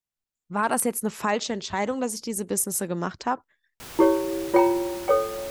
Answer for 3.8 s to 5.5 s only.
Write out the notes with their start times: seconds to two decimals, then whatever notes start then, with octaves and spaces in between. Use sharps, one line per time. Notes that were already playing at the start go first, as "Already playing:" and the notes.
3.99 E4 G4 C#5
4.54 F4 C#5 G5 A#5
5.08 A4 C#5 G5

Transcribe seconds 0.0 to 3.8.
War das jetzt eine falsche Entscheidung, dass ich diese Businesses gemacht habe?